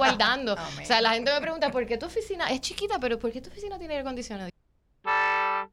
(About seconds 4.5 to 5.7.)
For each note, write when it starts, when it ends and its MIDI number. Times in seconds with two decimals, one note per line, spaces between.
5.07 5.59 55
5.07 5.59 69